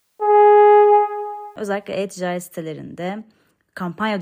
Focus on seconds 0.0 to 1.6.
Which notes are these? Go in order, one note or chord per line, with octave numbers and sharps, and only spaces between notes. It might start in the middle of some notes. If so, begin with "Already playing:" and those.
G#4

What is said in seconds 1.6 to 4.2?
özellikle e-ticaret sitelerinde, kampanya